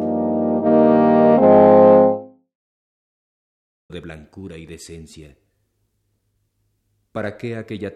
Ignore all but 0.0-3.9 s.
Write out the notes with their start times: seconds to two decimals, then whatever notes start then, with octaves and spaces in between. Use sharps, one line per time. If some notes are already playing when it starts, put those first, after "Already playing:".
Already playing: G2 F3 A#3 D#4 G4
0.62 G2 D#3 A#3 D#4 G4
1.37 G#2 F3 G#3 C4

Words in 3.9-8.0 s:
de blancura y decencia? ¿Para qué aquella